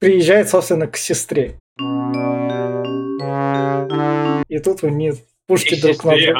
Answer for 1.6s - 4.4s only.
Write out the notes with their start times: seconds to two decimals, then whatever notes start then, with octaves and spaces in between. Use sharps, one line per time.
1.79 B2 C#4
2.14 D5
2.50 G4
2.85 C#4
3.20 C#3 B4
3.54 G4
3.90 D3 E4
4.25 C#4